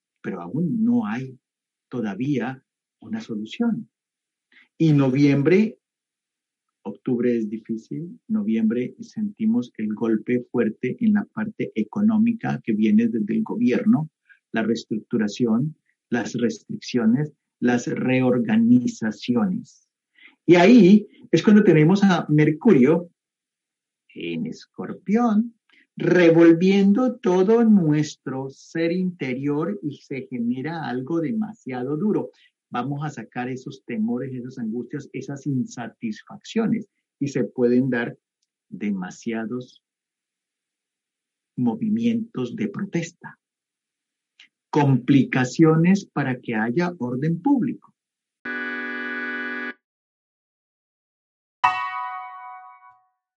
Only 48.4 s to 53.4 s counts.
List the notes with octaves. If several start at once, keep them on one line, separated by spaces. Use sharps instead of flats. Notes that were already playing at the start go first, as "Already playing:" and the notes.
B3 D4 F#4 G#4
F#5 B5 C#6 D#6 A#6 E7